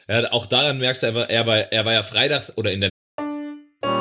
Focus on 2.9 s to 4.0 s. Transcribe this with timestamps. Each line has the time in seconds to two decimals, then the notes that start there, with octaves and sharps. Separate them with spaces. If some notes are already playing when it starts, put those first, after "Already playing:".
3.18 D4
3.83 A#2 G3 C#4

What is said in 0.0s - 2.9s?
Ja, auch daran merkst du einfach, er war, er war ja freitags oder in der